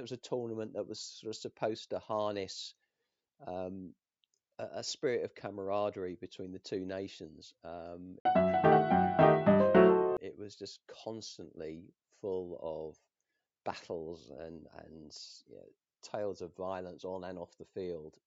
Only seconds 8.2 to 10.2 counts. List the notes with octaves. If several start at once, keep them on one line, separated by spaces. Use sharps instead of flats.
F#5
F#2 E5
F#5
D#3 A3 D#4 G4
F#5
F#2 G5
D#3 A3 D#4 G4 E5
G2 D#5
C5
F#3 A3 E4 F#4
A4